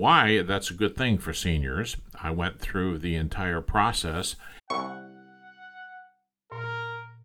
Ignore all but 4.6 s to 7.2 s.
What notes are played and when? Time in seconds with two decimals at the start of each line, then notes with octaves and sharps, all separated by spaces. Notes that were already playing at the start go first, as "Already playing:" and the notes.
4.70 C2 E4 F#5 C#6
6.52 A#2 A#4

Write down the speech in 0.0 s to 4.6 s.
why that's a good thing for seniors. I went through the entire process